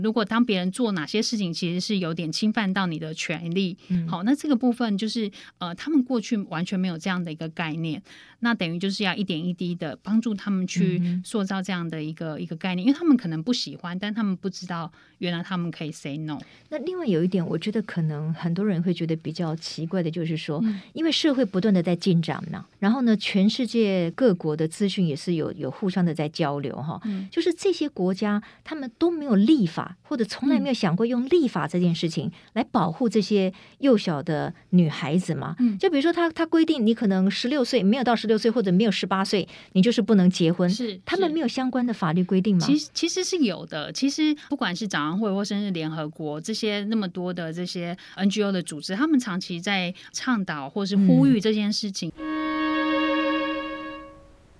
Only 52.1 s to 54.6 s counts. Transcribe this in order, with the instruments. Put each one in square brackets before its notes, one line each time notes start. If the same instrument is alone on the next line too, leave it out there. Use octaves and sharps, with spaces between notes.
[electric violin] D#4 C#5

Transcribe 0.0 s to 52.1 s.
如果当别人做哪些事情，其实是有点侵犯到你的权利。嗯、好，那这个部分就是呃，他们过去完全没有这样的一个概念，那等于。就是要一点一滴的帮助他们去塑造这样的一个、嗯、一个概念，因为他们可能不喜欢，但他们不知道原来他们可以 say no。那另外有一点，我觉得可能很多人会觉得比较奇怪的，就是说，嗯、因为社会不断的在进展呢，然后呢，全世界各国的资讯也是有有互相的在交流哈，嗯、就是这些国家他们都没有立法，或者从来没有想过用立法这件事情来保护这些幼小的女孩子嘛。嗯、就比如说他他规定你可能十六岁没有到十六岁或者。没有十八岁，你就是不能结婚。是，他们没有相关的法律规定吗？其实其实是有的。其实不管是展望会或甚至联合国这些那么多的这些 NGO 的组织，他们长期在倡导或是呼吁这件事情。